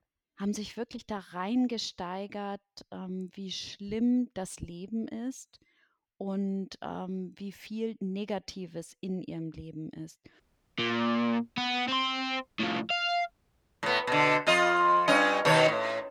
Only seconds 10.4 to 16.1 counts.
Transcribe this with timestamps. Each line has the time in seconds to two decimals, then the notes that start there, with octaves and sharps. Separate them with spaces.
10.79 A#2
11.58 B3
11.88 C4 C6
12.60 A2 F3
12.90 F5
13.83 A2 B3
14.07 B2 D3
14.47 F2 F4 D#5
15.08 G2 C#4 D#5
15.45 B2 D#3 C#5
15.68 A2